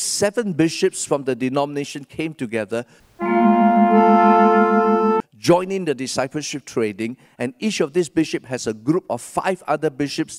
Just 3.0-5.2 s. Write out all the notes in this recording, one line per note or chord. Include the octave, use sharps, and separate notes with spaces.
G#3 A#3 F4
A4